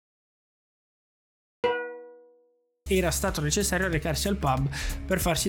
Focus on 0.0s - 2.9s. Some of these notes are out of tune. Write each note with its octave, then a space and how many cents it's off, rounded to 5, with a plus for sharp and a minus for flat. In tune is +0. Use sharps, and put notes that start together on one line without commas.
B4 -30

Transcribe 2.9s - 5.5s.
era stato necessario recarsi al pub per farsi